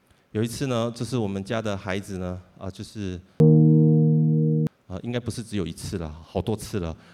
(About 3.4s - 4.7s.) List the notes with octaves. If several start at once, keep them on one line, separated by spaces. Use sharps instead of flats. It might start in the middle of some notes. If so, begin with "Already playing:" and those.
Already playing: D#3 A#3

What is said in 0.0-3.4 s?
有一次呢，就是我们家的孩子呢，啊，就是